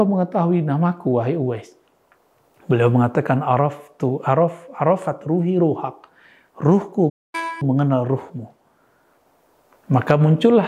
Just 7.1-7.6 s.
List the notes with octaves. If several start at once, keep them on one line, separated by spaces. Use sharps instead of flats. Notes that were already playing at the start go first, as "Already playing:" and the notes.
E4